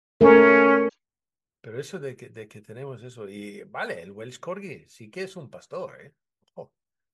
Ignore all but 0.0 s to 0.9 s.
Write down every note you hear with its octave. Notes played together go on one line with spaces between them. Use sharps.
A3 C#4 A#4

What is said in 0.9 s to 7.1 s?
Pero eso de que, de que tenemos eso, y vale, el Welsh Corgi sí que es un pastor, ¿eh? Ojo,